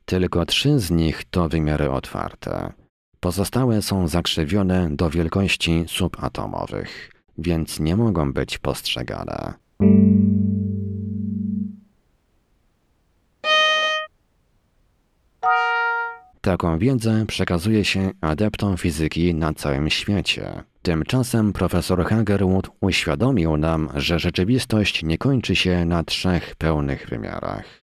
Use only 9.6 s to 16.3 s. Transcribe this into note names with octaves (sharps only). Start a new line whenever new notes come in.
G2 G3 A3
D#5
A#4 F#5 D#6